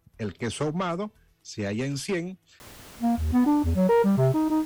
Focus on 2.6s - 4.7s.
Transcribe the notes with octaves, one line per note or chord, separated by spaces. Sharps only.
A#3
D#2
B3
D4
E2
F#3
A#4
G3
C3
D#4
D#4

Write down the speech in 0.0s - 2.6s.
El queso ahumado se halla en 100,